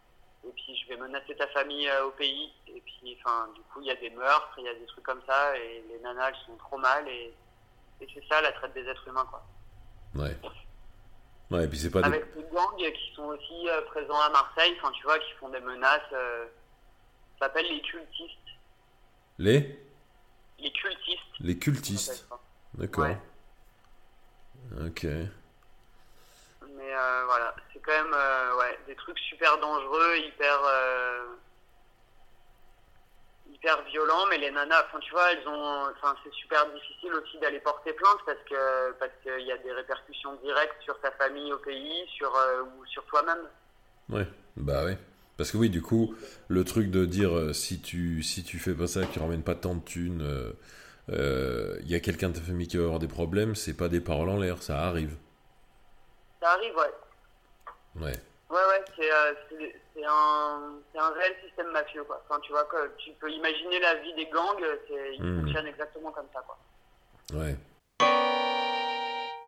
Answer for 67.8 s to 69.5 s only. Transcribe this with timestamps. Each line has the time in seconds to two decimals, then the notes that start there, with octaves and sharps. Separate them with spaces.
68.00 B3 C#4 A#4 D5 G5 C#6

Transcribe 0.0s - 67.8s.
Et puis je vais menacer ta famille euh, au pays. Et puis, enfin, du coup, il y a des meurtres, il y a des trucs comme ça, et les nanas, elles sont trop mal. Et, et c'est ça la traite des êtres humains, quoi. Ouais. Ouais, et puis c'est pas des... Avec des gangs qui sont aussi euh, présents à Marseille, enfin, tu vois, qui font des menaces. Euh, ça s'appelle les cultistes. Les? Les cultistes. Les cultistes. ça. D'accord. Ouais. Ok. Mais euh, voilà, c'est quand même euh, ouais, des trucs super dangereux, hyper euh, hyper violents. Mais les nanas, enfin tu vois, elles ont, enfin c'est super difficile aussi d'aller porter plainte parce que parce qu'il y a des répercussions directes sur ta famille au pays, sur ou sur toi-même. Ouais. Bah ouais. Parce que oui, du coup, le truc de dire euh, si tu si tu fais pas ça, que tu ramènes pas tant de thunes, euh, euh, il y a quelqu'un de ta famille qui va avoir des problèmes, c'est pas des paroles en l'air, ça arrive. Ça arrive, ouais. Ouais. Ouais, ouais, c'est euh, un, un réel système mafieux, quoi. Enfin, tu vois, que tu peux imaginer la vie des gangs, ils Mhm. fonctionnent exactement comme ça, quoi. Ouais.